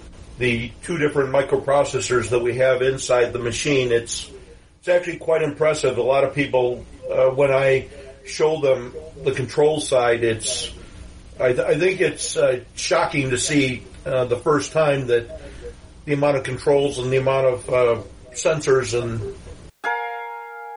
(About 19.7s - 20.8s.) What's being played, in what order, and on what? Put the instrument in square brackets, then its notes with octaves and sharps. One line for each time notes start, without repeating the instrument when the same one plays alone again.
[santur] A#4 F5 G#5